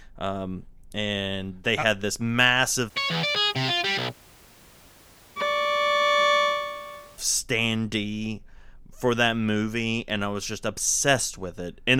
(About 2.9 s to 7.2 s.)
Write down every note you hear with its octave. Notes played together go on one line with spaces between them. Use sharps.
C#5
E2
D5
G#4
C3
F4
G3
B1
D5 C#6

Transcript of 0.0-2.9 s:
Um, and they had this massive